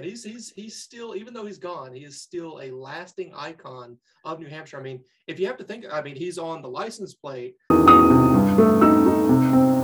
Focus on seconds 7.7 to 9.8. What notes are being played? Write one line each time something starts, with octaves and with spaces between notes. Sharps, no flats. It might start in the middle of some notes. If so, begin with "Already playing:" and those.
Already playing: E2 D#3 D#6
E2 D#6
C3
G2
A3
D#4 E6
D#4
C3
C4